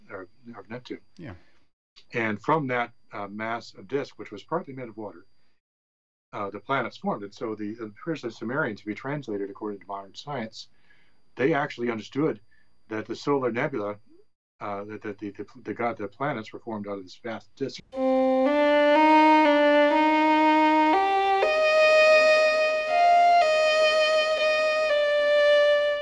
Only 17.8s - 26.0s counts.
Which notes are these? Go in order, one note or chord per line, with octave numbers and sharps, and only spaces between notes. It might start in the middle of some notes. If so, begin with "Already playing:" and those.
C4
D4
D#4
D4
D#4
G4
D#5
F5
D#5
D#5
D5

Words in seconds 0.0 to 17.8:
or, or Neptune. Yeah. And from that uh, mass of disk, which was partly made of water, uh, the planets formed. And so the, the Persian Sumerian, to be translated according to modern science, they actually understood that the solar nebula uh, that, the, the, the god the planets were formed out of this vast disk